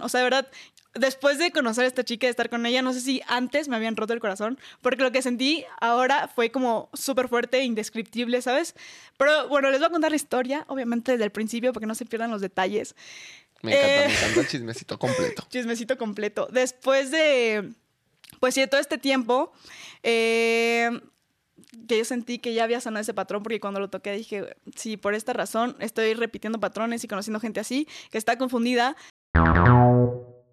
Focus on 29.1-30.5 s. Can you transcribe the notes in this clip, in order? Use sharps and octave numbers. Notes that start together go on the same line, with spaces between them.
E2
E2
F2
B2